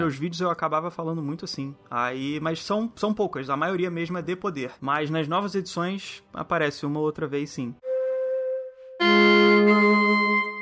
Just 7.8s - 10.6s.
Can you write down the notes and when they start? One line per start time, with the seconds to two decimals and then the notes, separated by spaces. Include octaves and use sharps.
7.84 C5
9.01 G#3 F4
9.67 C6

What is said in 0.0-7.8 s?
meus vídeos eu acabava falando muito assim. Aí, mas são, são poucas, a maioria mesmo é de poder. Mas nas novas edições aparece uma outra vez sim.